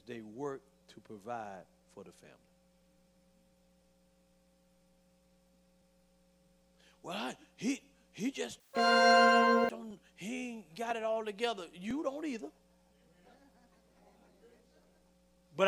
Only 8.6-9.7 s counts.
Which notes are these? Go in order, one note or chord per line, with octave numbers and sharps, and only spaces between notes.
A#3 A#4 C5 F5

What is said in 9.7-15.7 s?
don't he ain't got it all together. You don't either. But